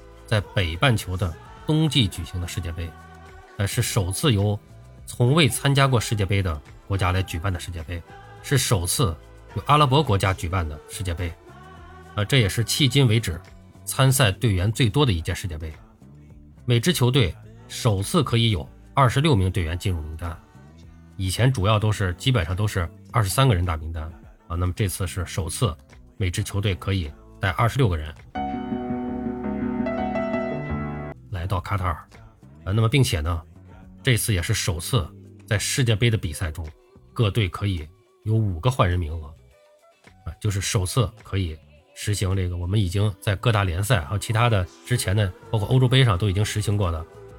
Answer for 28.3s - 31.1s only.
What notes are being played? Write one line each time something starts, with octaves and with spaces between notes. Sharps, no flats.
C#2 F#5
B2
B2
B2
C#2
B2
C#2
B2
B2
E5
C#2 F#5
B2 E5
B2 E5
D3
D2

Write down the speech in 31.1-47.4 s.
来到卡塔尔，啊，那么并且呢，这次也是首次在世界杯的比赛中。各队可以有五个换人名额，啊，就是首次可以实行这个。我们已经在各大联赛还有其他的之前的，包括欧洲杯上都已经实行过的